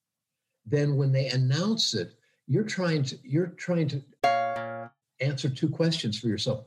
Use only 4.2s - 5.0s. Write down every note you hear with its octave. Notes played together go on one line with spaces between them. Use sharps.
A#2 C#5 F5
A#2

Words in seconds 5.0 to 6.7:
answer two questions for yourself.